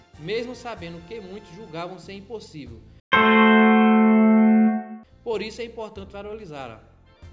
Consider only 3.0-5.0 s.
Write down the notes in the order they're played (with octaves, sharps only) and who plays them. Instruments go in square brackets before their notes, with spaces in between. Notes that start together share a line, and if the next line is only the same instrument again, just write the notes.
[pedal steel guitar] A3 F#4 A4 C5